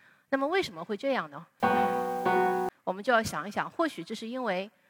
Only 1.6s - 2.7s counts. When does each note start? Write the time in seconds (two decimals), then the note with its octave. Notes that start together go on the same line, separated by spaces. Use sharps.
1.63 F#3 B3 F#4 G5
2.25 F#3 B3 F#4